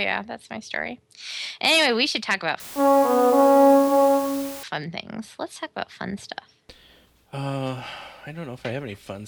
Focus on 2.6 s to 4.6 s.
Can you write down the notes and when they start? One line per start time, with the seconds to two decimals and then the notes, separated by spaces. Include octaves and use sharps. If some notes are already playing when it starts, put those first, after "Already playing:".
2.76 C#4
3.05 B3
3.32 C#4
3.88 C#4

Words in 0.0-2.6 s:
yeah, that's my story. Anyway, we should talk about